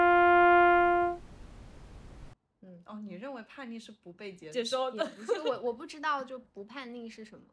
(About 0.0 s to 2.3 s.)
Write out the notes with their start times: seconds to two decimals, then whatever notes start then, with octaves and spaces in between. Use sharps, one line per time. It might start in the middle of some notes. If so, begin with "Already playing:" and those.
Already playing: F4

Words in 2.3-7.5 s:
嗯，哦，你认为叛逆是不被接接受？的，不是我，我不知道就不叛逆是什么。